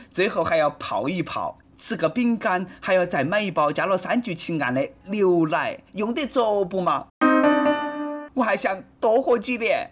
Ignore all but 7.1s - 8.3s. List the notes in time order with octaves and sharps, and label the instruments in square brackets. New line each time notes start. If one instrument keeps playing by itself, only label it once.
[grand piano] C4 D#4
D4
D4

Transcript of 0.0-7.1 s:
最后还要泡一泡，吃个饼干还要再买一包加了三聚氰胺的牛奶，用得着不嘛？